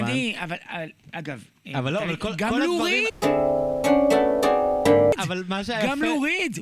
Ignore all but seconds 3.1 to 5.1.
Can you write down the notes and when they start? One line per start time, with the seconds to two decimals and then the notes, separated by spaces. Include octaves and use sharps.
3.22 D3 C4 E4 G#4
3.84 C#4 D4 C5 F#5
4.10 A3 B3 E4 F#4 A4
4.42 C4 D#4 F#4 G#4 C5 D5
4.85 G#2 D3 A#3 D4 G5 B5